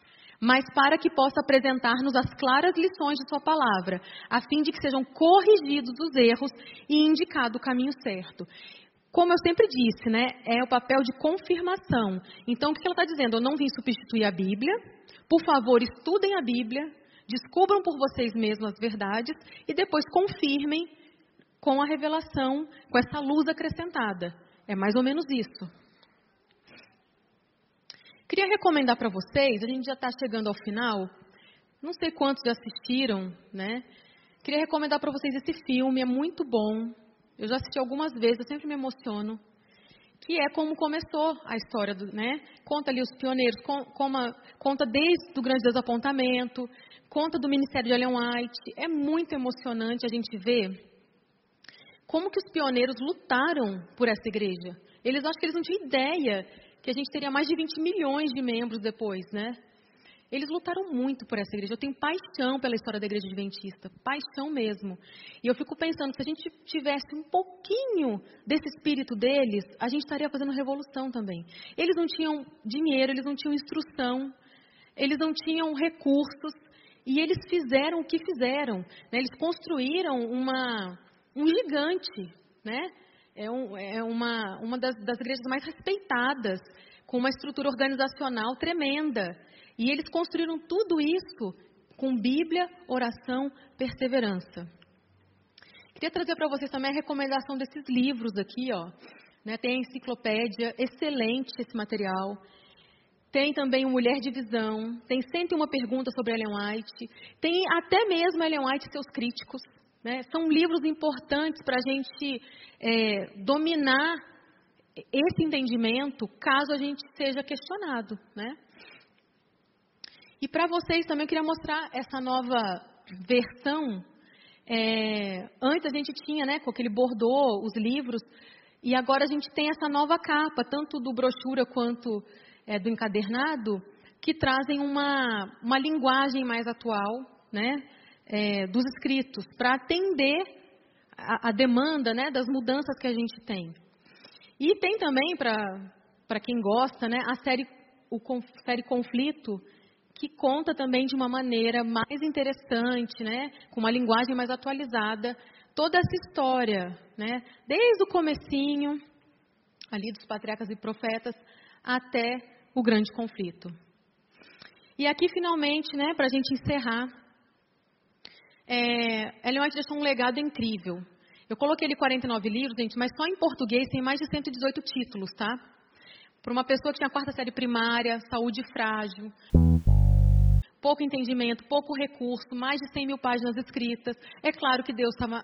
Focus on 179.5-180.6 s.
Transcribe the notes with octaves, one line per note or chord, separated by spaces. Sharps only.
E2
G1